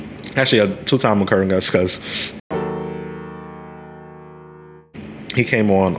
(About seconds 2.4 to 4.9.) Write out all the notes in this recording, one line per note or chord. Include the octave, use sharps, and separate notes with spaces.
D#2 F#3 A4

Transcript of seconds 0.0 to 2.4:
actually, a two time occurring guest because